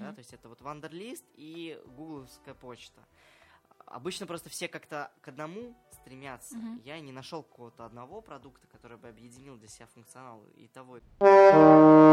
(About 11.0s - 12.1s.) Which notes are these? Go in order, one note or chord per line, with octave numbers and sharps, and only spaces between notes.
G3
D#3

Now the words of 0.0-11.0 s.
Мгм. То есть это вот Вандерлист и гугловская почта. Обычно просто все как-то к одному стремятся. Мгм. Я не нашел какого-то одного продукта, который бы объединил для себя функционал и того, и